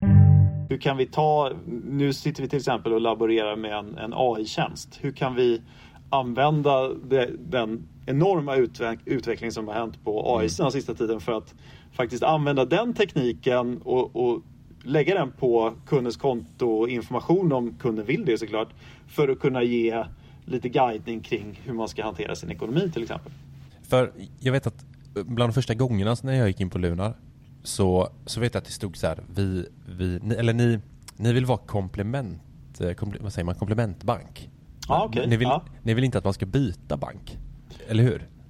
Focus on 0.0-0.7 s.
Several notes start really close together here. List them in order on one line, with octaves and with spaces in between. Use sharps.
G3 G2 D3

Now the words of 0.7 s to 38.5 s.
hur kan vi ta, nu sitter vi till exempel och laborerar med en, en AI-tjänst. Hur kan vi använda det, den enorma utveck, utveckling som har hänt på AI den sista tiden för att faktiskt använda den tekniken och, och lägga den på kundens konto och information om kunden vill det såklart. För att kunna ge lite guidning kring hur man ska hantera sin ekonomi till exempel. För jag vet att bland de första gångerna när jag gick in på Lunar så, så vet jag att det stod så här, vi, vi ni, eller ni, ni vill vara komplement, eh, komple, vad säger man, komplementbank. Ja, okej. ni, vill, Ja. ni vill inte att man ska byta bank, eller hur?